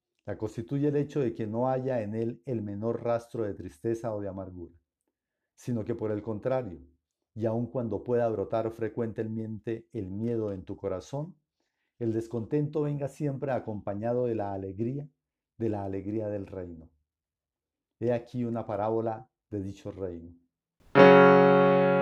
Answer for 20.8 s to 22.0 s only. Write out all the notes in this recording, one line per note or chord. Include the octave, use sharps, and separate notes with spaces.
C#3 F#3 C#4